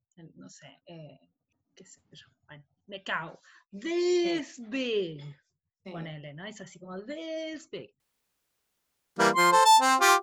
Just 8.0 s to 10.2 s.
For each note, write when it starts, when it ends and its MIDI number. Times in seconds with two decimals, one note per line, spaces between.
9.19 9.29 52
9.19 9.29 55
9.19 9.29 58
9.36 9.50 53
9.36 9.50 84
9.52 9.64 69
9.52 9.64 72
9.65 9.77 81
9.79 9.95 60
9.79 9.95 72
10.01 10.14 65
10.01 10.14 67